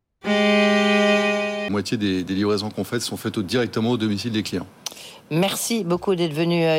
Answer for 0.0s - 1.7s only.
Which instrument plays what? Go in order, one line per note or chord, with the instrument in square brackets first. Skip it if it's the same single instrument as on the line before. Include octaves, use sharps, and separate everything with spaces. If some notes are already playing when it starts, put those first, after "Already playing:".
[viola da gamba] G#3 G4 D#5